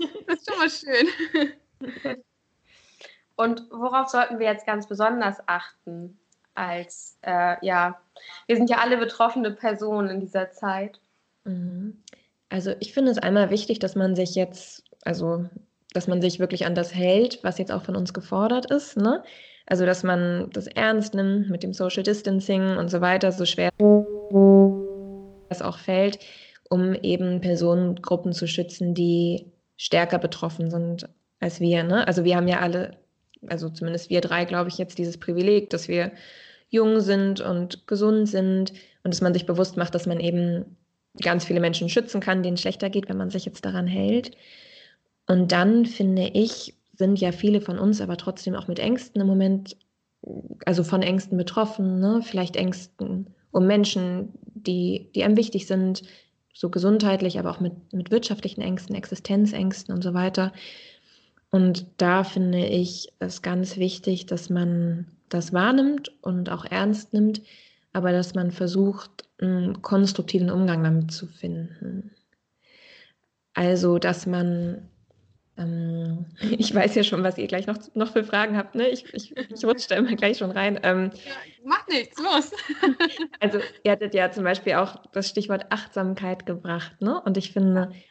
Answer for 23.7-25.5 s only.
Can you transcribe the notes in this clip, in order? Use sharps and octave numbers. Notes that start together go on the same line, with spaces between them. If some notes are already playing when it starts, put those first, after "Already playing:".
G#3
G3